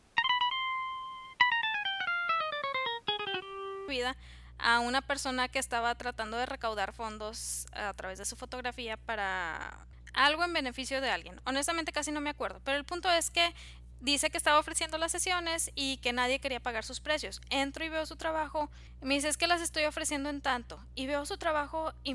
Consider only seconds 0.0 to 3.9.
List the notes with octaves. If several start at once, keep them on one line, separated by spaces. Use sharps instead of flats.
A#5
C6
B5
B5
C6
B5
A#5
A5
G#5
G5
F#5
F5
E5
D#5
D5
C#5
C5
A#4
G#4
G#4
G4
F#4
G4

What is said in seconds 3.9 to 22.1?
vida, a una persona que estaba tratando de recaudar fondos a través de su fotografía para algo en beneficio de alguien. Honestamente casi no me acuerdo, pero el punto es que dice que estaba ofreciendo las sesiones y que nadie quería pagar sus precios. Entro y veo su trabajo y me dice es que las estoy ofreciendo en tanto. Y veo su trabajo y